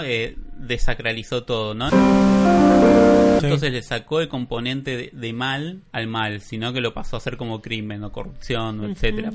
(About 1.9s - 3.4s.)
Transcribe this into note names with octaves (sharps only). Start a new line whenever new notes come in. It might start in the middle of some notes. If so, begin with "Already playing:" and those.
G3 C4
F4
D4
C4
A#3 D4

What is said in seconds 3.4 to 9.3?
Sí. Entonces le sacó el componente de, de mal al mal, sino que lo pasó a hacer como crimen o corrupción, o etcétera.